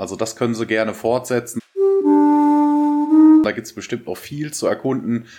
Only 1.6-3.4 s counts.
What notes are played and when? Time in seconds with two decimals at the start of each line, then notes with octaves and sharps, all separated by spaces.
1.77 G4
2.03 D4
3.08 D#4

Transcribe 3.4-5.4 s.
Da gibt's bestimmt noch viel zu erkunden.